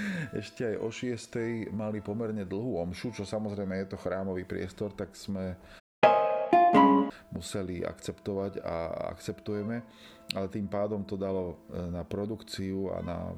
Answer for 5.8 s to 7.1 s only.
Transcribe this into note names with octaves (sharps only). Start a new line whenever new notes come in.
A#4 C5 C#5 D#5 E5 G#5
F4
G2 G#3 C#4 B5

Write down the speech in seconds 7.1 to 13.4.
museli akceptovať a akceptujeme, ale tým pádom to dalo e, na produkciu a na